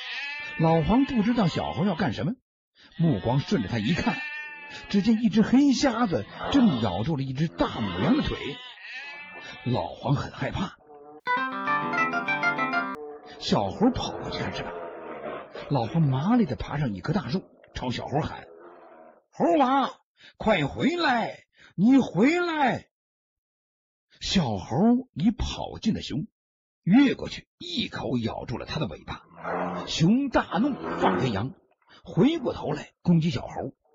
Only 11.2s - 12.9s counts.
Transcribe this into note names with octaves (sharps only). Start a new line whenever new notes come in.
B4
C4 C5
G3
D3 D5
E2
F5
C4 E5
G3 F5
D3 G5
E2 F5
C4 E5
G3 F5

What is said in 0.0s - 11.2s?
老黄不知道小猴要干什么，目光顺着他一看，只见一只黑瞎子正咬住了一只大母羊的腿。老黄很害怕，